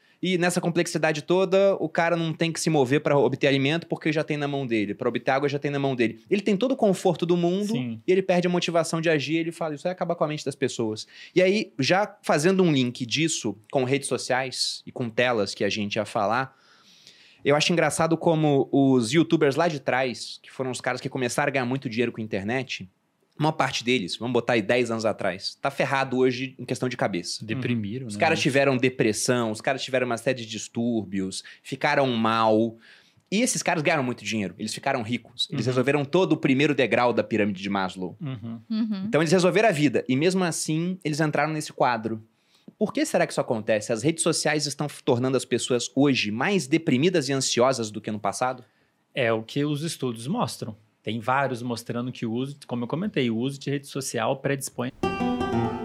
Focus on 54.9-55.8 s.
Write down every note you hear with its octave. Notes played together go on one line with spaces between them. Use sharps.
G4
B3
G4
A#2
A4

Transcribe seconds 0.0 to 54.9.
e nessa complexidade toda, o cara não tem que se mover para obter alimento porque já tem na mão dele. Para obter água já tem na mão dele. Ele tem todo o conforto do mundo Sim. e ele perde a motivação de agir. Ele fala, isso vai acabar com a mente das pessoas. E aí, já fazendo um link disso com redes sociais e com telas que a gente ia falar, eu acho engraçado como os youtubers lá de trás, que foram os caras que começaram a ganhar muito dinheiro com a internet, uma parte deles, vamos botar aí 10 anos atrás, tá ferrado hoje em questão de cabeça. Deprimiram, Os né? caras tiveram depressão, os caras tiveram uma série de distúrbios, ficaram mal. E esses caras ganharam muito dinheiro, eles ficaram ricos. Eles Uhum. resolveram todo o primeiro degrau da pirâmide de Maslow. Uhum. Uhum. Então eles resolveram a vida. E mesmo assim, eles entraram nesse quadro. Por que será que isso acontece? As redes sociais estão tornando as pessoas hoje mais deprimidas e ansiosas do que no passado? É o que os estudos mostram. Tem vários mostrando que o uso, como eu comentei, o uso de rede social predispõe